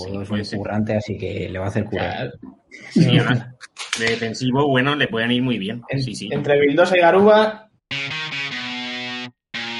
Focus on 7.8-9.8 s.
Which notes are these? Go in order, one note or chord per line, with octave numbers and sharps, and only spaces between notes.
C#3
D#3
C#3
B2
A#2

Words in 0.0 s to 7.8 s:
Sí, es un ser. currante, así que le va a hacer curar. Claro. Sí, además, de defensivo, bueno, le pueden ir muy bien. En- Sí, sí. Entre Vildosa y Garuba,